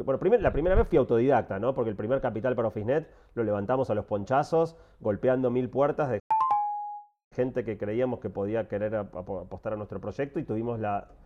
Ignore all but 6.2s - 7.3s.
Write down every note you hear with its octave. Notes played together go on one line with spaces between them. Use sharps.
A5
C6
G#5